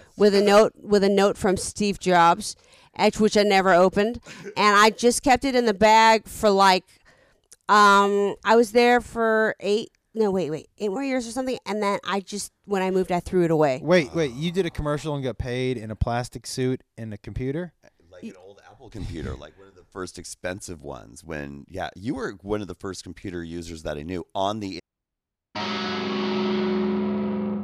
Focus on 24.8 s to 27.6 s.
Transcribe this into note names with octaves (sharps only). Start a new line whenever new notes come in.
G#2 F#3